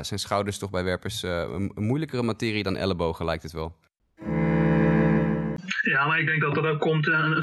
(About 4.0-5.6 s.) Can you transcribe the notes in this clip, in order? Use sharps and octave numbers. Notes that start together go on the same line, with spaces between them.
D2 E3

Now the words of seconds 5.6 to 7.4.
Ja, maar ik denk dat dat ook komt. Een